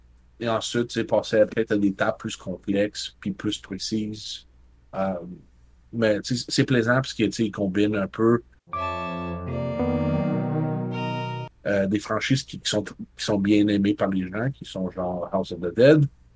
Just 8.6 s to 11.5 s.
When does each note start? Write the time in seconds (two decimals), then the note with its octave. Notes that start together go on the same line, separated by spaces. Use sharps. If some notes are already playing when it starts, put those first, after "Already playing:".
8.73 F2 C#5 E5 A5 D6
9.47 C3 A#3 D5
9.79 F2 D#3 F#3 B3
10.33 B2
10.92 A#4 D#5